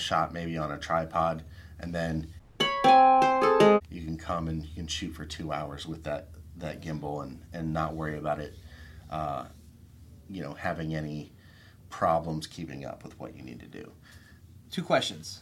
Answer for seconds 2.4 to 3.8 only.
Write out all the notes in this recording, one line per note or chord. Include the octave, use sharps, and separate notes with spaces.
C#5 B5
C4 G#5
C5
G#4 A4
G#3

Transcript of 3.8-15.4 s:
you can come and you can shoot for two hours with that that gimbal and and not worry about it, uh, you know, having any problems keeping up with what you need to do. Two questions.